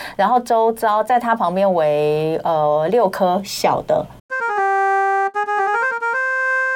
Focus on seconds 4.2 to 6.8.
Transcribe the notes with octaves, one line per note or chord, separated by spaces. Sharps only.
C5
A#4
G#4
G4
G#4
G#4
G4
G#4
A#4
C5
A#4
A#4
C5